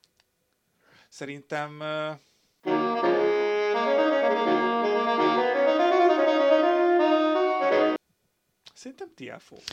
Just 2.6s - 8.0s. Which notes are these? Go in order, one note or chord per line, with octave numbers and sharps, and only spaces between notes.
D#3 F#3 A#3
A#3
C#3 F3 G#3
A#3
C#4
D#4
C#4
A#3
G#3
A#3
D#3 F#3 A#3
G#3
A#3
A#3
D#3 F#3 A#3
B3
C#4
D#4
F4
F#4
F4
D#4
C#4
D#4
C#4
D#4
F4
D#4
F#4
C#4
G#3 B3 D#4